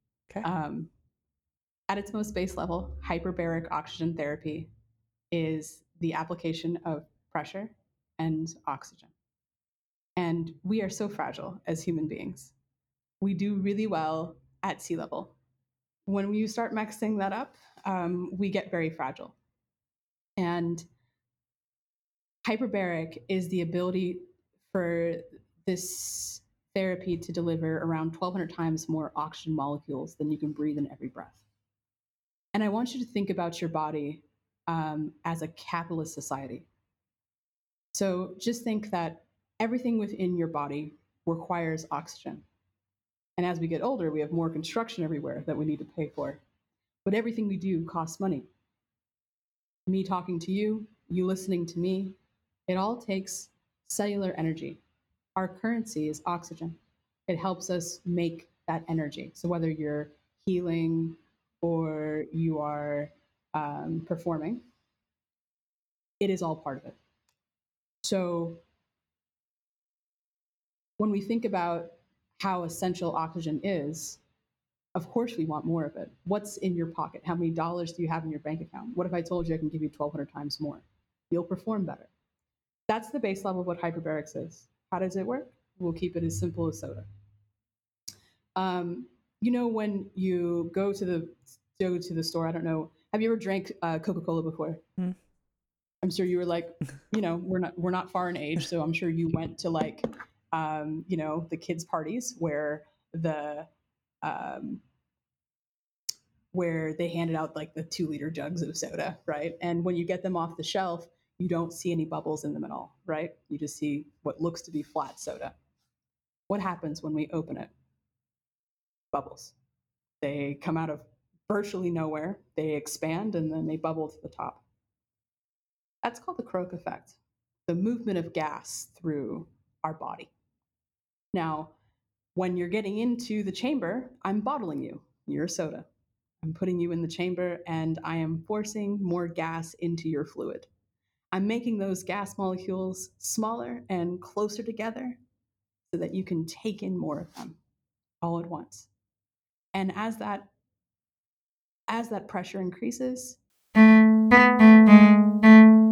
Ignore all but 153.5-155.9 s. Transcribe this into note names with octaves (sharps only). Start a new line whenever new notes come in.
A3
B3
A3
G#3
A3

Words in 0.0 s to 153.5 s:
Okay. Um, at its most base level, hyperbaric oxygen therapy is the application of pressure and oxygen. And we are so fragile as human beings. We do really well at sea level. When you start mixing that up, um, we get very fragile. And hyperbaric is the ability for this therapy to deliver around 1,200 times more oxygen molecules than you can breathe in every breath. And I want you to think about your body um, as a capitalist society. So just think that everything within your body requires oxygen. And as we get older, we have more construction everywhere that we need to pay for. But everything we do costs money. Me talking to you, you listening to me, it all takes cellular energy our currency is oxygen. It helps us make that energy. So whether you're healing or you are um, performing, it is all part of it. So when we think about how essential oxygen is, of course we want more of it. What's in your pocket? How many dollars do you have in your bank account? What if I told you I can give you 1,200 times more? You'll perform better. That's the base level of what hyperbarics is. How does it work? We'll keep it as simple as soda. Um, you know, when you go to the go to the store, I don't know. Have you ever drank uh, Coca Cola before? Mm. I'm sure you were like, you know, we're not we're not far in age, so I'm sure you went to like, um, you know, the kids' parties where the um, where they handed out like the two liter jugs of soda, right? And when you get them off the shelf, you don't see any bubbles in them at all, right? You just see what looks to be flat soda. What happens when we open it? Bubbles. They come out of virtually nowhere, they expand, and then they bubble to the top. That's called the Koch effect, the movement of gas through our body. Now, when you're getting into the chamber, I'm bottling you. You're a soda. I'm putting you in the chamber and I am forcing more gas into your fluid. I'm making those gas molecules smaller and closer together so that you can take in more of them all at once. And as that as that pressure increases,